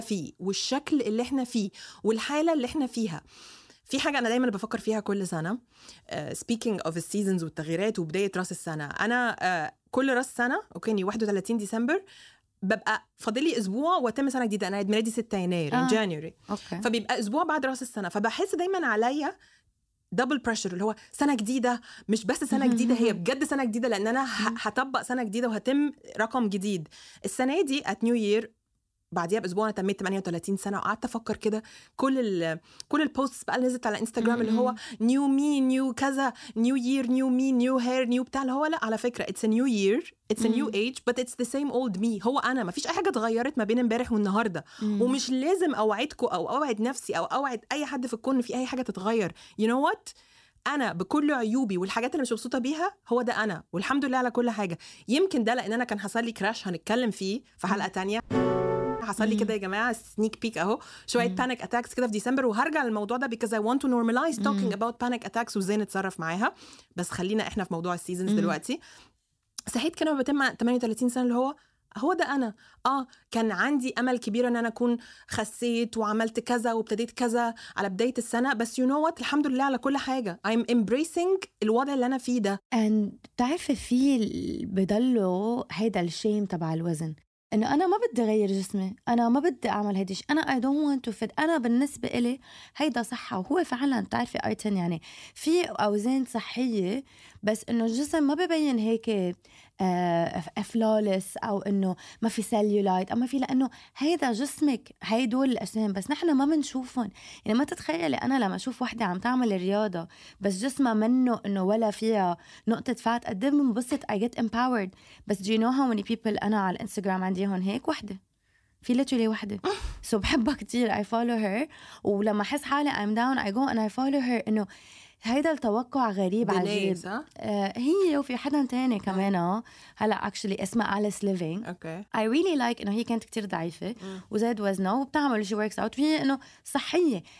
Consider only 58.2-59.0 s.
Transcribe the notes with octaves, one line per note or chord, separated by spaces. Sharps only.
C3 F#3 B3 F#4 A4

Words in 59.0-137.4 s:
حصل لي كده يا جماعة sneak peek أهو. شوية panic attacks كده في ديسمبر وهرجع للموضوع ده because I want to normalize talking about panic attacks وإزاي نتصرف معاها. بس خلينا إحنا في موضوع ال seasons دلوقتي. صحيت كده بتم 38 سنة اللي هو هو ده أنا. آه كان عندي أمل كبير إن أنا أكون خسيت وعملت كذا وابتديت كذا على بداية السنة بس you know what الحمد لله على كل حاجة. I'm embracing الوضع اللي أنا فيه ده. And بتعرفي في بضلوا هيدا ال shame تبع الوزن. إنه أنا ما بدي أغير جسمي أنا ما بدي أعمل هيدي أنا I don't to fit أنا بالنسبة إلي هيدا صحة وهو فعلا بتعرفي eighty يعني في أوزان صحية بس إنه الجسم ما ببين هيك flawless أو إنه ما في سيلولايت أو ما في لأنه هيدا جسمك هيدول الأجسام. بس نحن ما بنشوفهم يعني ما تتخيلي أنا لما أشوف وحدة عم تعمل رياضه بس جسمها منه إنه ولا فيها نقطة فات قد إيه بنبسط I get empowered. بس do you know how many أنا على الإنستغرام عندي هون هيك وحدة. في literally وحدة. so بحبها كتير. I follow her. ولما أحس حالي I'm down I go and I follow her إنه هيدا التوقع غريب عجيب ها آه هي وفي حدا تاني كمان آه. هلا actually اسمها اليس ليفينج okay. I really like إنه هي كانت كتير ضعيفة وزاد وزنها وبتعمل شي works out وهي إنه صحية.